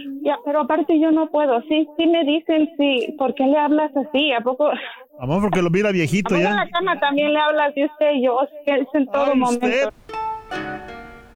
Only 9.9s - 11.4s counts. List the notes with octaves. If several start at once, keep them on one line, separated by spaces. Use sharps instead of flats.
A4 A5
G#2 C#3 F#4 D5 F#5
A#3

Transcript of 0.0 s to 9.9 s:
ya, pero aparte yo no puedo. Sí, sí me dicen, sí, ¿por qué le hablas así? ¿A poco? Amor, porque lo mira viejito en ya. la cama también le hablas de usted y yo, es en todo momento.